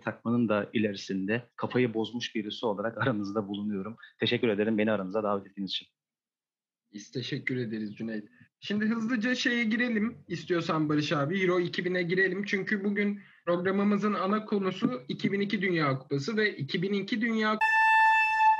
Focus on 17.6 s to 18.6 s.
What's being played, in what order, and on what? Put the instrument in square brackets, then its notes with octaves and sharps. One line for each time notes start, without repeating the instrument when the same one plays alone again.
[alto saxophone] A5